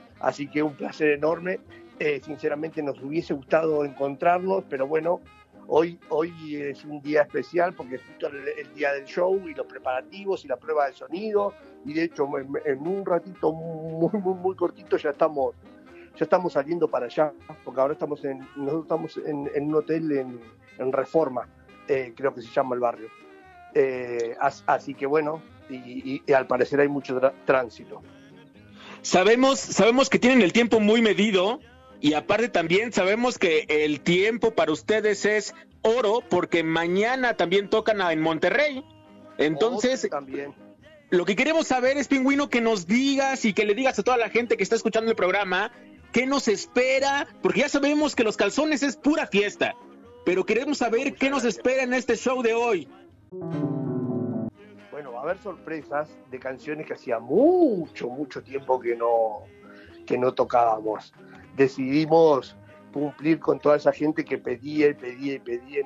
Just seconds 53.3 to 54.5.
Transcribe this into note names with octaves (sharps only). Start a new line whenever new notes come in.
F#3
E3
D3
C3
B2
B2
A2
A2